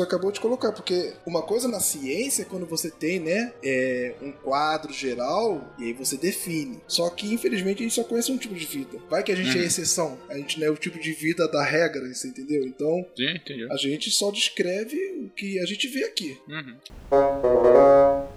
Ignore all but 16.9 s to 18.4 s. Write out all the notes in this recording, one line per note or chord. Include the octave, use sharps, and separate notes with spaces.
C#3
B2
A#2
B2
C#3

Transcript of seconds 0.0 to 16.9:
acabou de colocar, porque uma coisa na ciência é quando você tem, né, é, um quadro geral e aí você define. Só que, infelizmente, a gente só conhece um tipo de vida. Vai que a gente Uhum. é exceção, a gente não é o tipo de vida da regra, você entendeu? Então, Sim, entendi. a gente só descreve o que a gente vê aqui. Uhum.